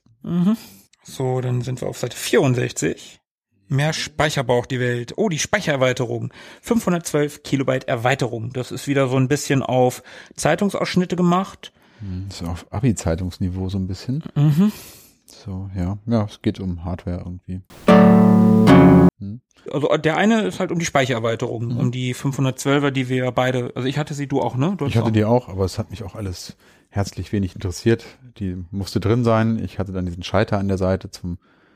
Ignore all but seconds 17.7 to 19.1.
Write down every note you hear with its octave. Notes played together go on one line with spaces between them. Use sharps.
A2 F#3 A3 D5
F2 C#3 F#3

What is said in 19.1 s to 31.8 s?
Hm. Also der eine ist halt um die Speichererweiterung, um die 512er, die wir beide, also ich hatte sie, du auch, ne? Du Ich hatte auch. die auch, aber es hat mich auch alles herzlich wenig interessiert. Die musste drin sein. Ich hatte dann diesen Schalter an der Seite zum